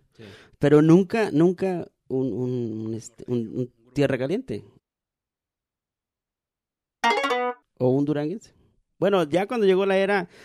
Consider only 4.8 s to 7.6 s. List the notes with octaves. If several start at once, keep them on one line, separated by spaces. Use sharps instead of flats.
A#3
G#4
C#5
C#4
B3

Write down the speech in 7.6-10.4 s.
o un duranguense. Bueno, ya cuando llegó la era,